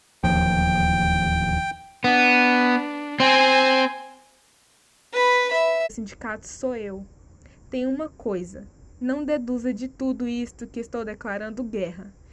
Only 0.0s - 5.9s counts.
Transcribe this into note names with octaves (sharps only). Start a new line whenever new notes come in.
D1 D#2 F3 G5
B3 D4
C4 C5 G#5
B4 B5
E5